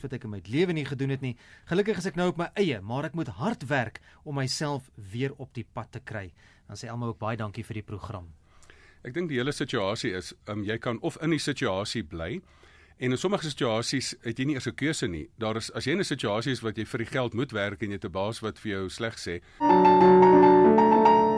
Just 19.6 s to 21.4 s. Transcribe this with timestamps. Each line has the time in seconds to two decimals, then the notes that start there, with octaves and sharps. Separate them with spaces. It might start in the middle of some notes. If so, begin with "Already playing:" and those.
Already playing: D4 A#5
19.69 F#3 A5
19.85 A5
20.00 F#3 A5
20.22 A#5
20.33 D4
20.43 A5
20.64 A3
20.78 A#5
20.91 A3 A5
21.05 A#5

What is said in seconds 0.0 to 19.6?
wat ek in my lewe nie gedoen het nie. Gelukkig is ek nou op my eie, maar ek moet hard werk om myself weer op die pad te kry. Dan sê Elma ook baie dankie vir die program. Ek dink die hele situasie is, um, jy kan of in die situasie bly En in sommige situasies het jy nie eers 'n keuse nie. Daar is as jy in 'n situasie is wat jy vir die geld moet werk en jy het 'n baas wat vir jou sleg sê,